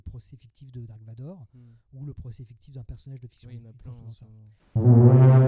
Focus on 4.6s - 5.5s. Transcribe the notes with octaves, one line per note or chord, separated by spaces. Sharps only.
A2
B2
A#2
B2
C3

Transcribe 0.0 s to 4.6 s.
procès fictif de Dark Vador Hmm. ou le procès fictif d'un personnage de fiction. Ouais, il y en a plein. en ça.